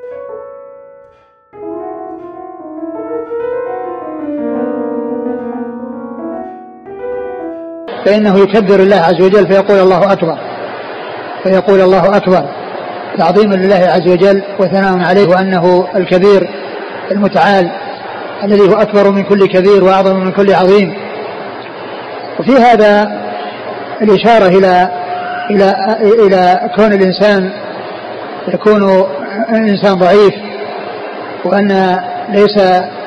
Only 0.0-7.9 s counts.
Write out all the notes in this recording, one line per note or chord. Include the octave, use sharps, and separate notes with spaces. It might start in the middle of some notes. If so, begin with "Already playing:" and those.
Already playing: B4
C#5
A4
G#4
E4
F4
F#4
F#4
E4
F4
F#4
D#4
E4
A4
A#4
A4
A#4
B4
C5
F#4
F4
D#4
D4
A#3
C4
B3
A#3
A#3
B3
B3
A#3
B3
A#3
C4
C#4
E4
F#4
G4
B4
G4
F#4
E4